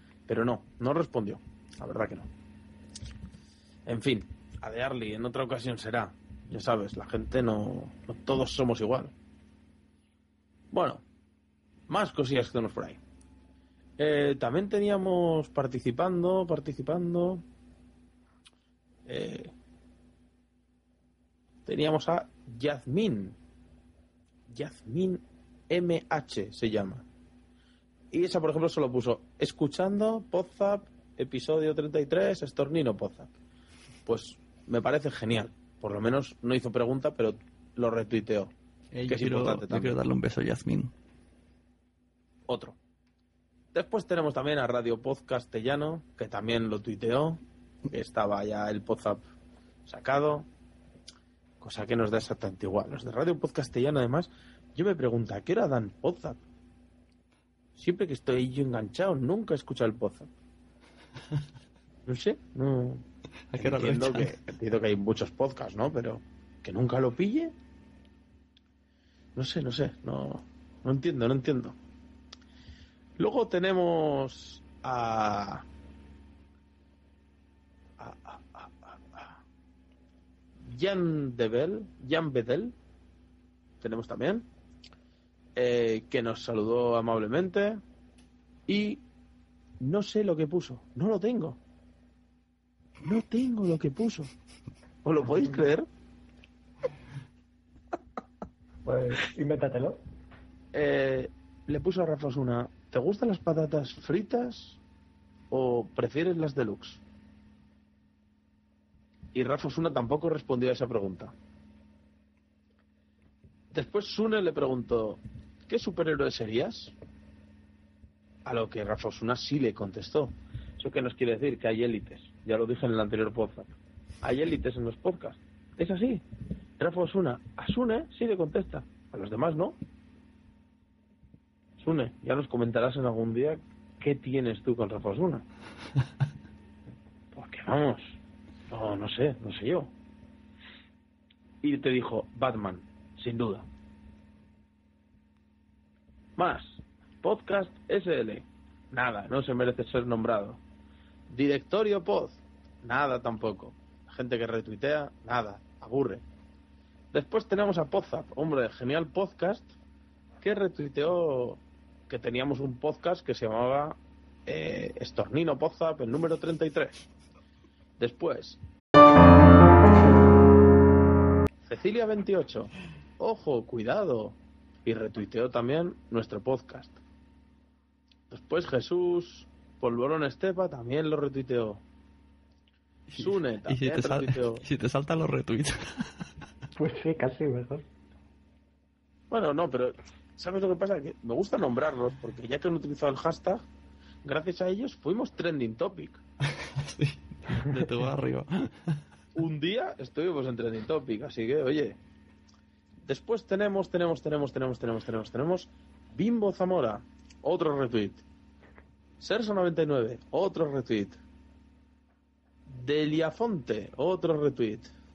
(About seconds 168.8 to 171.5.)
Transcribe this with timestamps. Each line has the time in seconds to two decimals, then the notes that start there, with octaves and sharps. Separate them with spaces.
168.94 D3 D5
169.16 F2
169.39 F2
169.60 F3
169.83 G#3
170.05 C#3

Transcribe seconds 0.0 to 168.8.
Pero no, no respondió. La verdad que no. En fin, a de Arly en otra ocasión será. Ya sabes, la gente no, no todos somos igual. Bueno, más cosillas que tenemos por ahí. Eh, también teníamos participando, participando. eh, teníamos a Yazmin. Yazmin MH se llama. Y esa, por ejemplo, solo puso escuchando Podzap, episodio 33, Estornino Podzap. Pues me parece genial. Por lo menos no hizo pregunta, pero lo retuiteó. Eh, que es quiero, importante también. quiero darle un beso a Yasmín. Otro. Después tenemos también a Radio Pod Castellano, que también lo tuiteó. que Estaba ya el Podzap sacado. Cosa que nos da exactamente igual. Los de Radio Pod Castellano, además, yo me pregunto, ¿a qué hora dan Podzap? Siempre que estoy yo enganchado, nunca he escuchado el Podzap. No sé, no. ¿A qué hora entiendo, que, entiendo que hay muchos podcasts, ¿no? Pero que nunca lo pille. No sé, no sé, no, no entiendo, no entiendo. Luego tenemos a. a, a, a, a- a Jan Debel, Jan Bedel, tenemos también, eh, que nos saludó amablemente y no sé lo que puso, no lo tengo. No tengo lo que puso. ¿Os lo podéis creer? Pues invéntatelo. Eh, le puso a Rafa Osuna, ¿te gustan las patatas fritas o prefieres las deluxe? Y Rafa Osuna tampoco respondió a esa pregunta. Después Sune le preguntó, ¿qué superhéroe serías? A lo que Rafa Osuna sí le contestó. ¿Eso qué nos quiere decir? Que hay élites. Ya lo dije en el anterior podcast. Hay élites en los podcasts. Es así. Rafa Osuna, a Sune sí le contesta. A los demás no. Sune, ya nos comentarás en algún día qué tienes tú con Rafa Osuna. Porque vamos, no, no sé, no sé yo. Y te dijo, Batman, sin duda. Más, Podcast SL. Nada, no se merece ser nombrado. Directorio Pod. Nada tampoco. Gente que retuitea, nada, aburre. Después tenemos a Podzap, hombre, genial podcast, que retuiteó que teníamos un podcast que se llamaba eh, Estornino Podzap, el número 33. Después,